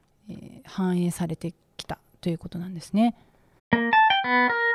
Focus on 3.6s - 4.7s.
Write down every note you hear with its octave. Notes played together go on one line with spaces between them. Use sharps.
A#3
A5
G5
B3
A#4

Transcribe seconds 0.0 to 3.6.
えー、反映されてということなんですね。